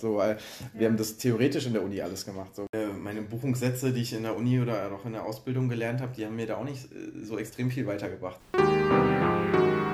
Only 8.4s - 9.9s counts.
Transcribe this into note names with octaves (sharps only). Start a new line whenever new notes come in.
F#4
D#2 D#3 G#3 G4
E2 C3 D#3 G3 B3
G#2 F3 G#3
F#2 D#3 G#3 F#4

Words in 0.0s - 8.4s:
so, weil ja. wir haben das theoretisch in der Uni alles gemacht. So. Äh, meine Buchungssätze, die ich in der Uni oder auch in der Ausbildung gelernt habe, die haben mir da auch nicht äh, so extrem viel weitergebracht.